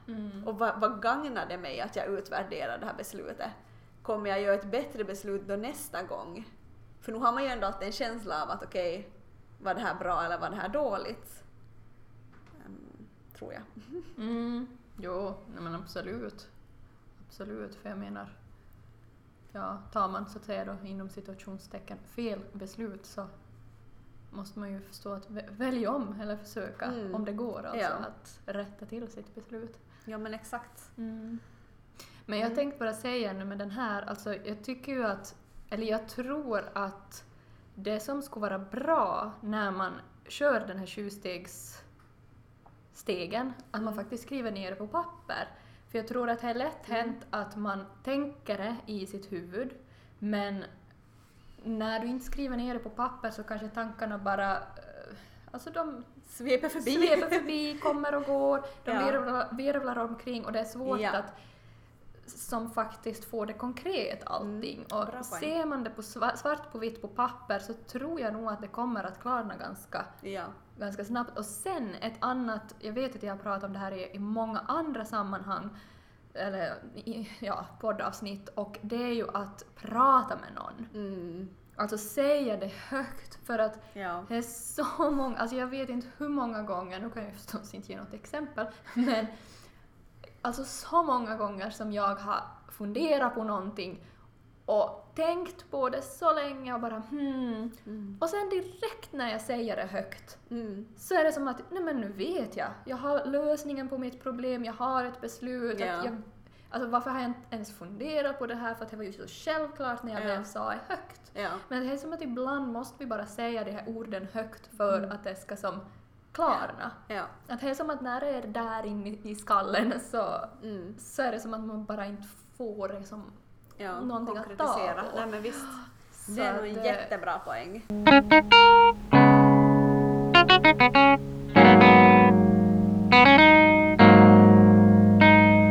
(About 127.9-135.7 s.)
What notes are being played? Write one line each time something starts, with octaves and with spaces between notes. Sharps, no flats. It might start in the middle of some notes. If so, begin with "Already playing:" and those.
Already playing: G#3
D#4
C#4
D#4
A#4
C#3 G#3 B3
F4
F#4
D#4
B3
C#4
G#2 F#3 A#3 C#4
B3
B3
B3
C#4
D#4
G#2 F#3 A#3
D#4